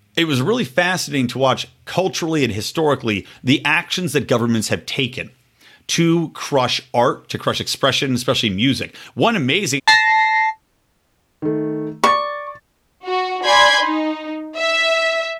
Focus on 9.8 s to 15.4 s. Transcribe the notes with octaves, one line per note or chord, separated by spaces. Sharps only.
A5 A#6 C7
D#3 A3
D5 C#6 D6 A6
F#4
D5 G#5 B5 C6 G6 G#6
D#4
E5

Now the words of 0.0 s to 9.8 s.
it was really fascinating to watch culturally and historically the actions that governments have taken to crush art, to crush expression, especially music. One amazing